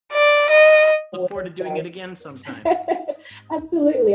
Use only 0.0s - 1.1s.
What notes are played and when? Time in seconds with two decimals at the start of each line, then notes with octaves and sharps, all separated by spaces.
0.13 D5
0.50 D#5